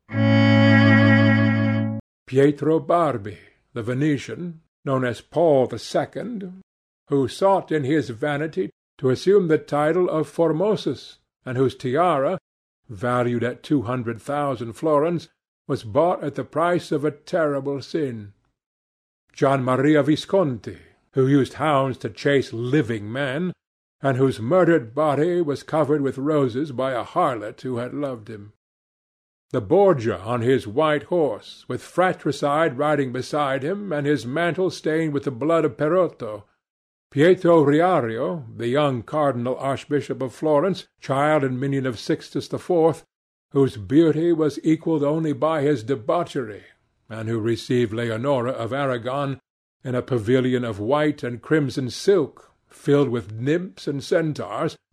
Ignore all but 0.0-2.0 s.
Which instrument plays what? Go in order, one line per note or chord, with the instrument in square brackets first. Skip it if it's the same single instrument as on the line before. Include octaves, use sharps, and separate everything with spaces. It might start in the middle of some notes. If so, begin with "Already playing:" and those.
[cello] A2 C#4